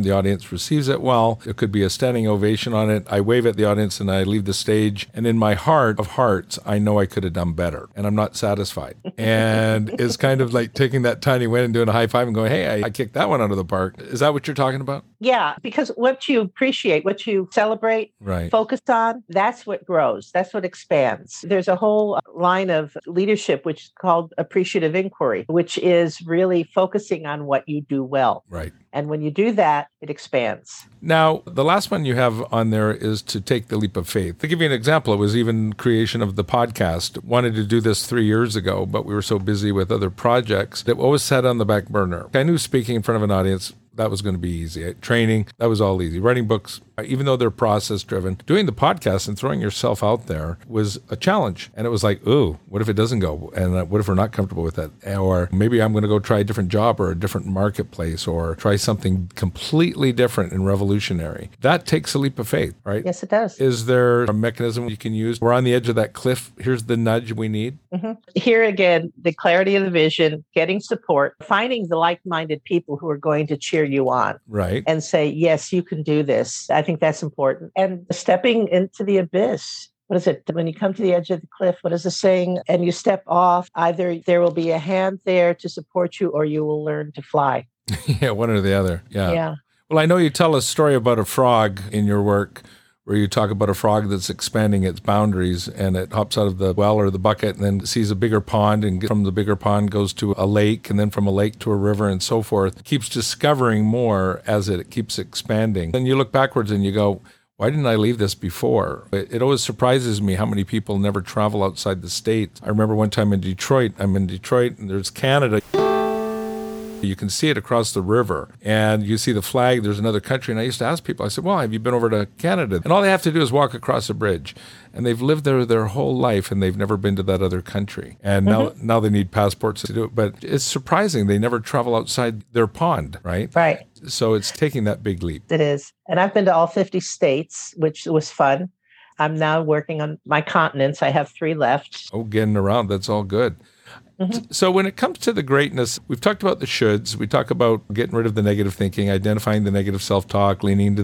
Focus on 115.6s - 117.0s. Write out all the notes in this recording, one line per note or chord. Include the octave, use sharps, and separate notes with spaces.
A3 G4